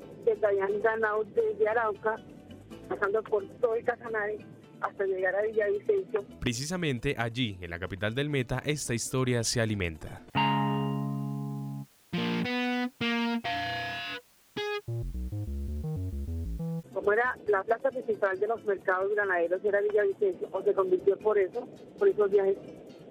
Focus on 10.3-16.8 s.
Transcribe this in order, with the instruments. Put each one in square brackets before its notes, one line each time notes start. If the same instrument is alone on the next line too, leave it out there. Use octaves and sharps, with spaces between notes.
[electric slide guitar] C#3 G#3 A#5
[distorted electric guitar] F3 A#3
B3
A#3
B4 F5
G#4
[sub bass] A#2
F1
B1
G#2
C#2
D2
D#3
F#2
C#2
E2
A1
E3